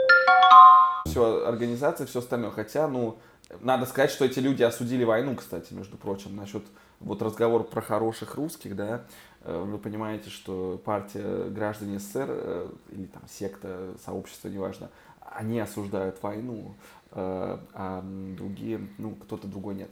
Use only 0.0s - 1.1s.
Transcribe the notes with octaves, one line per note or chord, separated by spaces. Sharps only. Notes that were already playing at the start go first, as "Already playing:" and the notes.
Already playing: C5
F6 A6
F#5 C#6 F6
C#6
C6 D#6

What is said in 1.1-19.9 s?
все, организация, все остальное. Хотя, ну, надо сказать, что эти люди осудили войну, кстати, между прочим, насчет вот разговор про хороших русских, да, э, вы понимаете, что партия граждане СССР э, или там секта, сообщество, неважно, они осуждают войну, э, а другие, ну, кто-то другой нет.